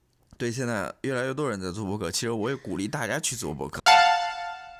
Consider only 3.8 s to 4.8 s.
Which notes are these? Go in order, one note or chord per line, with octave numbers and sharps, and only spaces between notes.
F5 F#5 A5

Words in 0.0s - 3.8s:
对，现在越来越多人在做博客，其实我也鼓励大家去做博客。